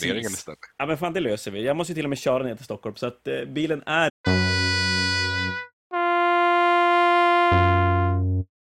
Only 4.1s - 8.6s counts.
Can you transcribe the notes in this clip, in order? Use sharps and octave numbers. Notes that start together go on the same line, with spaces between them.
F#2 B4
F4
F#2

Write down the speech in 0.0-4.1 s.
turneringen istället. Ja, men fan, det löser vi. Jag måste ju till och med köra ner till Stockholm, så att eh, bilen är